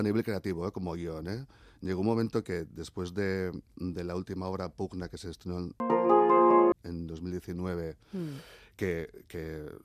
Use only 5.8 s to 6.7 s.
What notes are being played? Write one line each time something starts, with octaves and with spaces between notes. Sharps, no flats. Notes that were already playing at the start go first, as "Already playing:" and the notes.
Already playing: A#3 C5
F3 A#4
F3
G#4
F4
C5
A#3
G#3 C#5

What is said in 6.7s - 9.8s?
en 2019, mm. que,